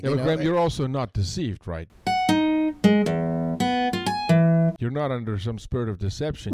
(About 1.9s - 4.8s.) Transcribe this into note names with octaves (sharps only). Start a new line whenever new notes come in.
F#5
D#4
G#3
E2
B3
F4
G#5
E3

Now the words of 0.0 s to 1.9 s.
Yeah, you know? Graham, you're also not deceived, right?